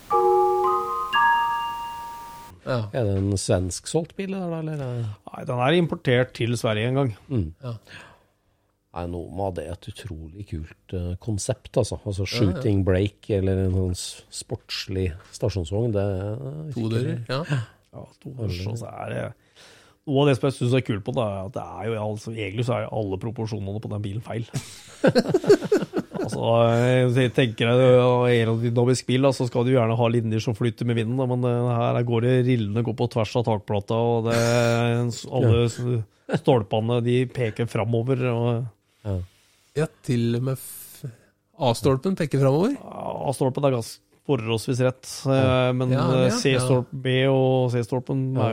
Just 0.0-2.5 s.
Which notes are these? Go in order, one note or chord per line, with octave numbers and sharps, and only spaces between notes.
F#4 A#4 G#5 D6
C6 D#6
A#5 D6 G#6 F7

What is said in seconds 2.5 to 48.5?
Ja. Er det en svensksolgt bil, eller? Nei, den er importert til Sverige en gang. Ja. Nei, Noma det er et utrolig kult uh, konsept, altså. Altså shooting break eller en sånn sportslig stasjonsvogn. Det er To dører. Ja. Ja, to dører, og så er det Noe av det som jeg syns er kult på det, er at det er jo altså, egentlig så er jo alle proporsjonene på den bilen feil. altså, jeg tenker jeg, aerodynamisk bil, da, så skal du gjerne ha linjer som flyter med vinden, da, men eh, her går det rillene går på tvers av takplata, og det, alle stolpene de peker framover. Og ja, til og med A-stolpen peker framover. A-stolpen er ganske forholdsvis rett, eh, men Ja, eh, ja, C-stolpen B og C-stolpen er